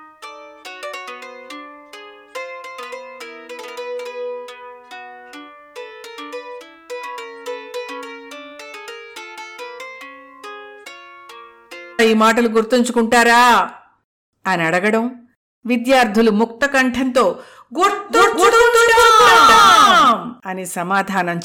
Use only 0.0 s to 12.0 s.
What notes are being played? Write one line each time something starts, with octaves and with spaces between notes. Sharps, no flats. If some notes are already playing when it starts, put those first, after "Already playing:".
Already playing: D#4
A4 D5
F#4 C#5
D5
C#5
B3
C5
D4
G#4
F4 C5
C5
B3 B4
C5
E4 A#4
B4
A4
B3 A#4
B4
A#4
G#4 B4
B3
F#4
D4
A4 B4
A#4
D4
B4
E4
B4
C#4
A#4
A4 B4
B4
C#4
A#4
D4
A4
G#4
A#4
F4 A4
A4
A#3 B4
C5
C#4
G#4
F4 C#5
A#3
F4 C5